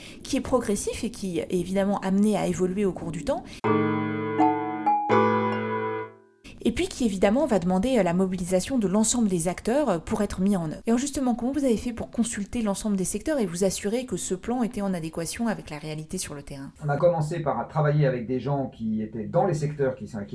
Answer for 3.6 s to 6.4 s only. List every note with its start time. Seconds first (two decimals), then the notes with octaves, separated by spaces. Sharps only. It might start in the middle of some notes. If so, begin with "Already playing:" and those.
3.64 A2 D#3 G#4 A#5
4.38 D#4 F#5 A5
4.86 G#5
5.09 A2 F4 G4 B4 D6
5.52 B5